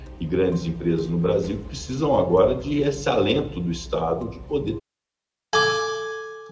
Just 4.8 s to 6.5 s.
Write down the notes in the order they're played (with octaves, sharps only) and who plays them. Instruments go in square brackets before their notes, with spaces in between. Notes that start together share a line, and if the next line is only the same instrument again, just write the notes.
[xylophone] A4 [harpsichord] G#5 D6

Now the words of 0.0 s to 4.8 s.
e grandes empresas no Brasil, que precisam agora de esse alento do Estado de poder